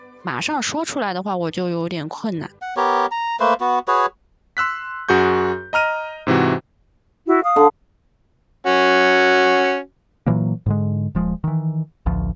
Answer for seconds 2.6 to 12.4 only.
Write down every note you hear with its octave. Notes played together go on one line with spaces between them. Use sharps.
F#5
B3 G4 A#4 C#5
A#5
A3 A#3 B4 C5
B3 F#4
F#4 G#4 B4 C#5
C6 E6 F#6 B6
F#2 F#4 G#4 C#6 G6
D#5 A#5 F6 D#7
G#2 C3 E3 F#4
E4 F#4
F5 D#6
D3
C#4 F#4
A#2 E3 F#3 A#3
G#2 D3 G#3
D#1 F3 G#3
D#3 E3
A1 D2 F3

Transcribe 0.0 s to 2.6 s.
马上说出来的话，我就有点困难。